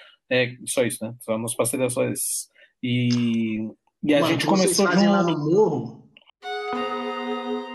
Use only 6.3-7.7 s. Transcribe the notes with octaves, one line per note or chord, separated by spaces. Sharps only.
G#4 F#5
B3 C5 A#5